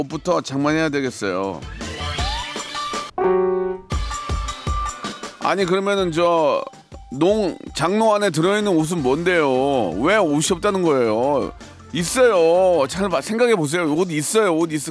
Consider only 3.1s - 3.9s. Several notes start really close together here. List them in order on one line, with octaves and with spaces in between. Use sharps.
F#4 G4 F#3